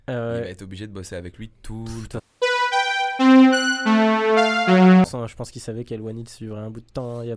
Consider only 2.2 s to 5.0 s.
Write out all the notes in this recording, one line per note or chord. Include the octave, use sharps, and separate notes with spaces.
B4
G5
C4
F#6
A3
F5
F#3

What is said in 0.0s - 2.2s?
Euh, Il va être obligé de bosser avec lui tout De le toute temps.